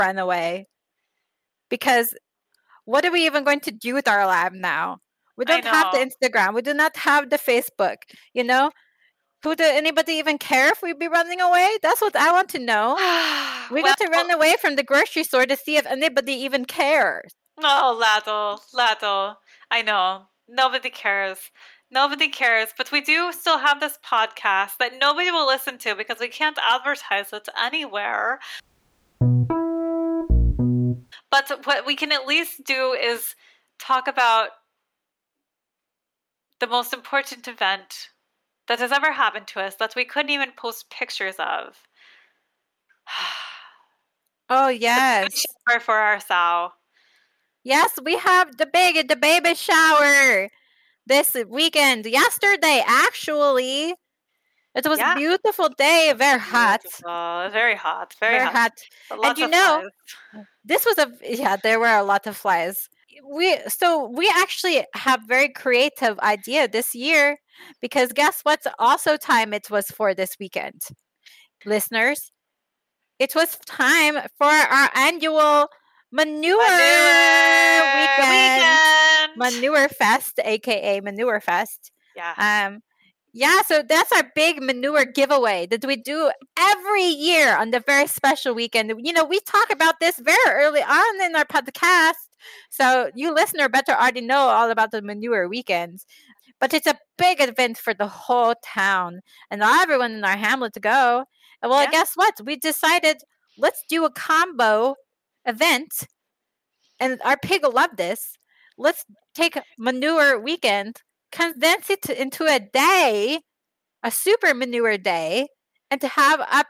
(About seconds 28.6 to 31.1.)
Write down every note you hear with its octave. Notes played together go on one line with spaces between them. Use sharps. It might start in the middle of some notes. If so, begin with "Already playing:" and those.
B2
E4
A#1
B2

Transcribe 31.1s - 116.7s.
But what we can at least do is talk about the most important event that has ever happened to us that we couldn't even post pictures of. Oh yes. for our sow. Yes, we have the big the baby shower this weekend. Yesterday, actually. It was Yeah. a beautiful day, very hot. Beautiful. Very hot. Very, Very hot. hot. Lots you know- flies. This was a yeah, there were a lot of flies. We so we actually have very creative idea this year because guess what also time it was for this weekend. Listeners, it was time for our annual manure, weekend. weekend. Manure Fest, aka Manure Fest. Yeah. Um, yeah, so that's our big manure giveaway that we do every year on the very special weekend. You know, we talk about this very early on in our podcast. So you listener better already know all about the manure weekends. But it's a big event for the whole town and everyone in our hamlet to go. And well, Yeah. guess what? We decided let's do a combo event. And our pig will love this. Let's take manure weekend condense it into a day, a super manure day, and to have a